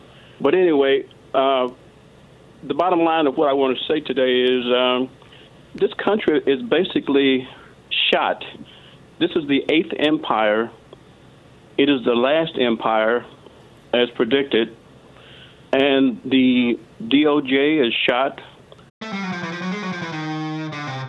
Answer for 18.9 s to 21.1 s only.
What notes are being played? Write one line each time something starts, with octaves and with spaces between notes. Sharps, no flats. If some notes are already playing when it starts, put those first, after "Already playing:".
A3
G3
F#3
F3
E3
F3
F#3
G#3
F#3
F3
E3
D#3
D3
C3